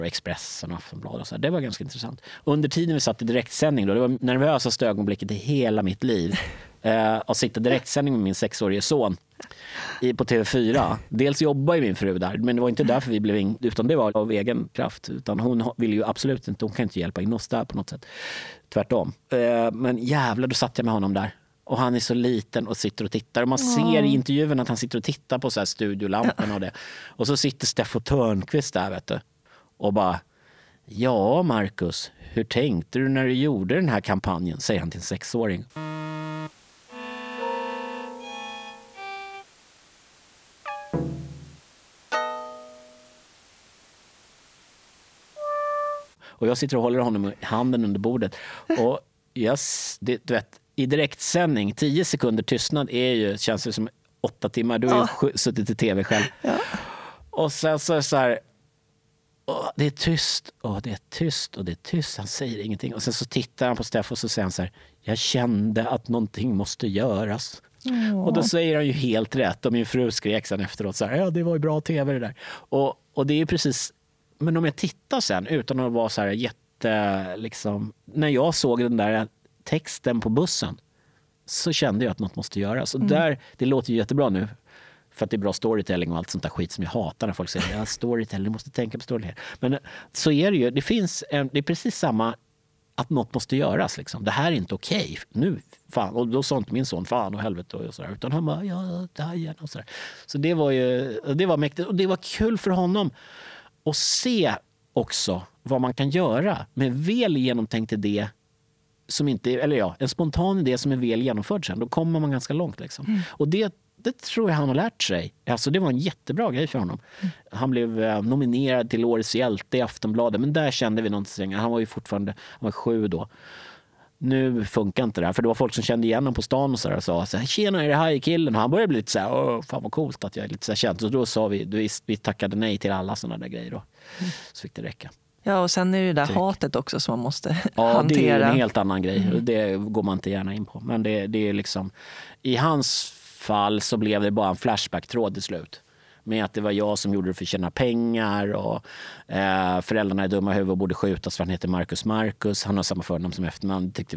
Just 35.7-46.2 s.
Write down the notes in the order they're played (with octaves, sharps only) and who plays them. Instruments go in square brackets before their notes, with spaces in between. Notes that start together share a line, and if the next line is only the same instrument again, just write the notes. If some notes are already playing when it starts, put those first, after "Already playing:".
[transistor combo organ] D#3
[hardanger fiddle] A3 B3
[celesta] A#4 C5 A#5
[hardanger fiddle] A3 G#5
G4
[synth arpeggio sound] D5 G#5
D#2 C#3 E3 F3
[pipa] B3 A4 D#5
[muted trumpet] D5